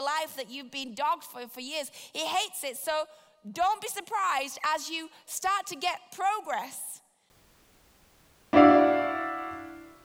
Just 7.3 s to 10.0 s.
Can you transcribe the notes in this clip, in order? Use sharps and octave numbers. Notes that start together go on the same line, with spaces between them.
D4 E4 F#4 D5 F5